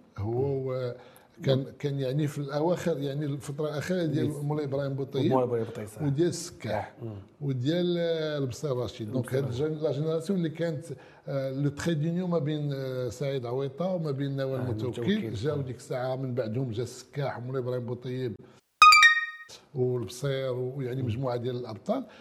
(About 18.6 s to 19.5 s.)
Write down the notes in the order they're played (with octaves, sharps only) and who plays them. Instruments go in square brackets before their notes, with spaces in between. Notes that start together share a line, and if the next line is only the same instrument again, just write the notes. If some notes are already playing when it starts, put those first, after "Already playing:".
[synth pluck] D#6
D7
A#6